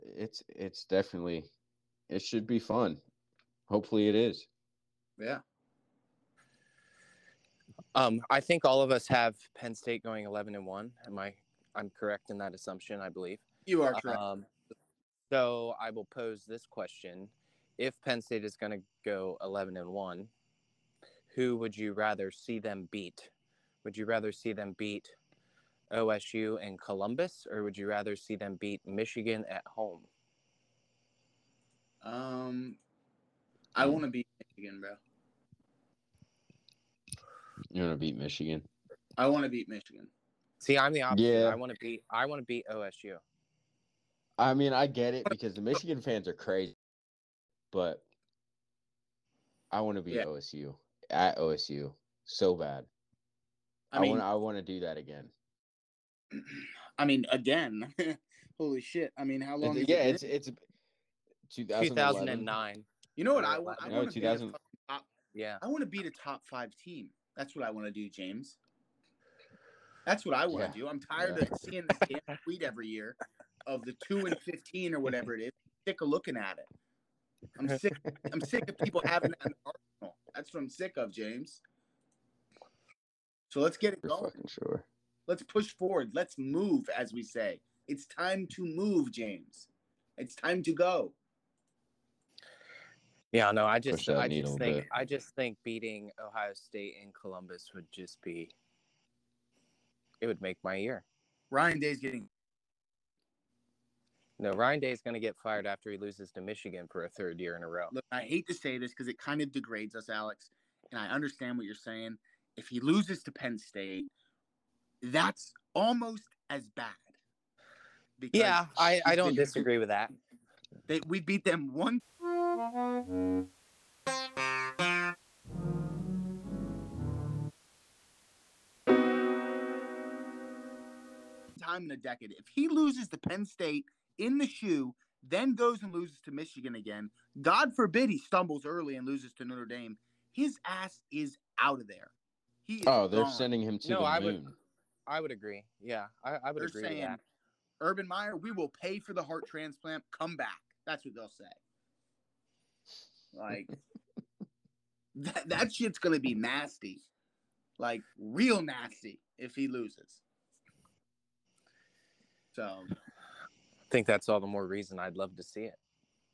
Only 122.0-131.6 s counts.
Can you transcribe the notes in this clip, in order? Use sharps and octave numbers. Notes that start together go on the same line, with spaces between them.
F4
A#3
B3
F#2
C4
C3
F3
F1 D3 D#3 F3
F#3
G1 E3 G#3 C#4
E2 A2 D3
B3 C4 D#4 F#4 C#7